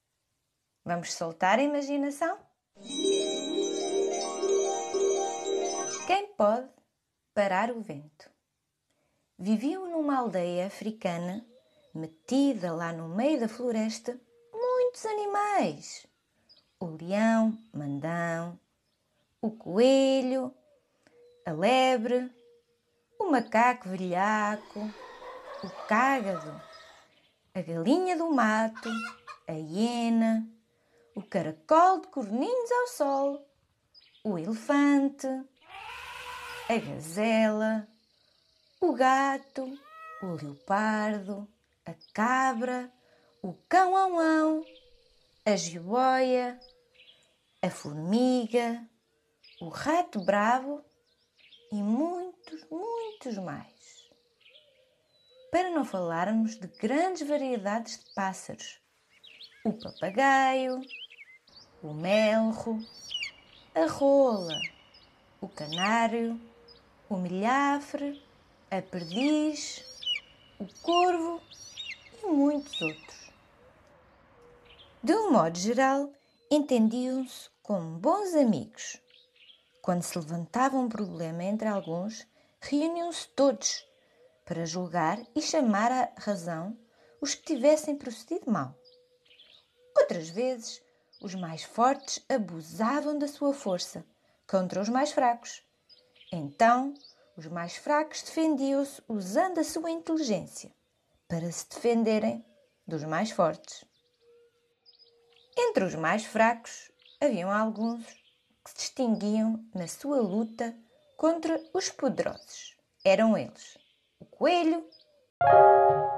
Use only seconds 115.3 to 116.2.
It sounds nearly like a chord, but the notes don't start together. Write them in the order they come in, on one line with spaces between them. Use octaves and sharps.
F5 C#5 G#5 D#5 G4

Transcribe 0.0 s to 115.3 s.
Vamos soltar a imaginação? Quem pode parar o vento? Viviam numa aldeia africana, metida lá no meio da floresta, muitos animais. O leão, mandão, o coelho, a lebre, o macaco velhaco, o cágado, a galinha do mato, a hiena, o caracol de corninhos ao sol, o elefante, a gazela, o gato, o leopardo, a cabra, o cão-ão-ão, a jiboia, a formiga, o rato bravo e muitos, muitos mais. Para não falarmos de grandes variedades de pássaros, o papagaio, o melro, a rola, o canário, o milhafre, a perdiz, o corvo e muitos outros. De um modo geral, entendiam-se como bons amigos. Quando se levantava um problema entre alguns, reuniam-se todos para julgar e chamar à razão os que tivessem procedido mal. Outras vezes, os mais fortes abusavam da sua força contra os mais fracos. Então, os mais fracos defendiam-se usando a sua inteligência para se defenderem dos mais fortes. Entre os mais fracos, haviam alguns que se distinguiam na sua luta contra os poderosos. Eram eles o coelho,